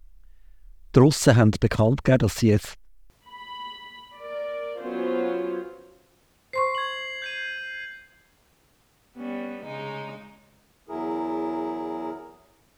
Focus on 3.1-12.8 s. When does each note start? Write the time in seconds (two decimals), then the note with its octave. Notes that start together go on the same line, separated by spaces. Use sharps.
3.28 B5
4.16 A#4 D5
4.79 F#3 B3 C#4 F4 C5
6.53 C5 C6 C#6 C7
6.75 G#6 F#7
7.22 G6 C7 D#7
9.16 G3 B3 C#4
9.62 C#3 G#3 D#4
10.89 E2 F#3 E4 G#4 A#4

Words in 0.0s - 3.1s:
Die Russen haben bekannt gegeben, dass sie jetzt